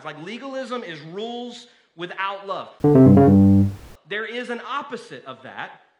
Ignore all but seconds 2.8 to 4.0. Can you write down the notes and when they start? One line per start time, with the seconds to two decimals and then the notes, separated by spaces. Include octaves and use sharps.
2.84 D3
2.95 C3
3.06 G2
3.17 C#3
3.28 G2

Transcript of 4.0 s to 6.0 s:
There is an opposite of that,